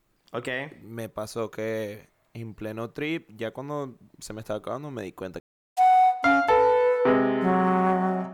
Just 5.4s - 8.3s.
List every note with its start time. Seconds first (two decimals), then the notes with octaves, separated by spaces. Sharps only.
5.78 F#5
6.24 C#4 F5
6.48 A4 B4
7.05 C3 G#3
7.42 F#3